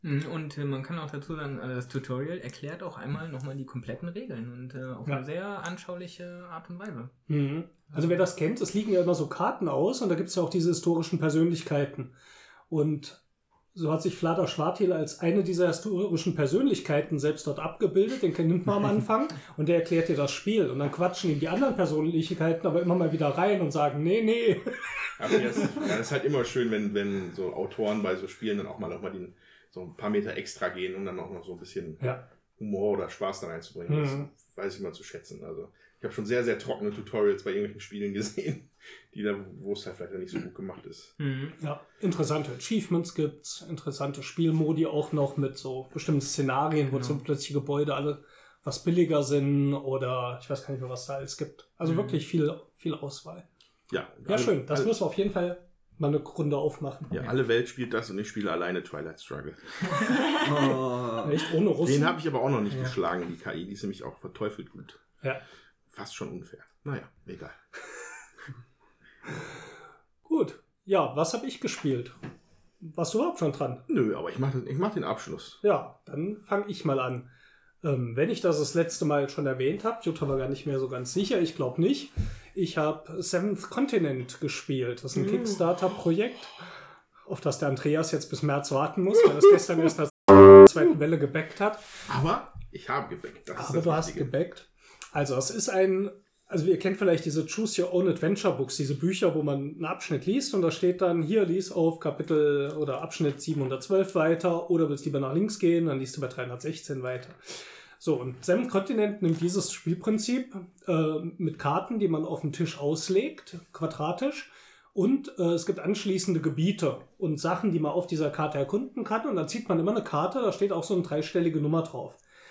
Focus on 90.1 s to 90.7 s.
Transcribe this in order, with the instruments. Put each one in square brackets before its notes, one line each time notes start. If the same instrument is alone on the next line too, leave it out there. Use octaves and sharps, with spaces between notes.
[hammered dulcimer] G2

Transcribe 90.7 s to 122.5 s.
zweiten Welle gebackt hat. Aber ich habe gebackt. Das ist Aber du hast gebackt. Also es ist ein, also ihr kennt vielleicht diese Choose Your Own Adventure Books, diese Bücher, wo man einen Abschnitt liest und da steht dann, hier lies auf Kapitel oder Abschnitt 712 weiter oder willst lieber nach links gehen, dann liest du bei 316 weiter. So, und Seven Continent nimmt dieses Spielprinzip äh, mit Karten, die man auf den Tisch auslegt, quadratisch, und äh, es gibt anschließende Gebiete und Sachen, die man auf dieser Karte erkunden kann. Und dann zieht man immer eine Karte, da steht auch so eine dreistellige Nummer drauf